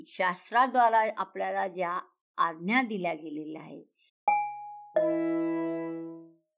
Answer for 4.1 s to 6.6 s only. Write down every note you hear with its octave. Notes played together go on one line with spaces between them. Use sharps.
G#5
E3 E4 D#5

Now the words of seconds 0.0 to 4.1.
शास्त्राद्वारा आपल्याला ज्या आज्ञा दिल्या गेलेल्या आहेत